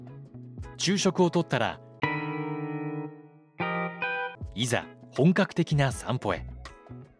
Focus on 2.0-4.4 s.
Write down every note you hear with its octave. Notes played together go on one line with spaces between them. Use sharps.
D3 D#3 A#4 B5
F3 G4 A#4 D#5
B4 G5